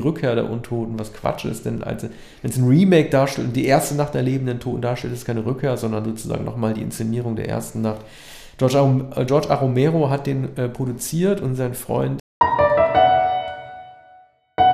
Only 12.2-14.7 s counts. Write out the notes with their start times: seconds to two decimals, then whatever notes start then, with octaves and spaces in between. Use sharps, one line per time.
12.41 A#5
12.59 D5
12.77 E5
12.95 F#5
14.58 F#5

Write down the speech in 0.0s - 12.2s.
Rückkehr der Untoten, was Quatsch ist, denn wenn es ein Remake darstellt und die erste Nacht der lebenden Toten darstellt, ist es keine Rückkehr, sondern sozusagen nochmal die Inszenierung der ersten Nacht. George, A. Äh, George A. Romero hat den äh, produziert und sein Freund